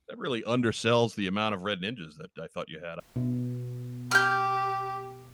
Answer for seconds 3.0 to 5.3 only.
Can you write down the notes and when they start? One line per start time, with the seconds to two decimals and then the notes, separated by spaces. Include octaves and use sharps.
3.16 B2
4.11 G4 F6 G6